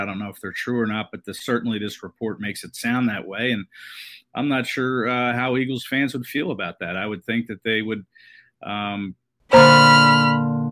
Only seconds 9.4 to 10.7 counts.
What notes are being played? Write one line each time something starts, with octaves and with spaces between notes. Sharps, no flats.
A#2 D3 C5 A#5 B5 F6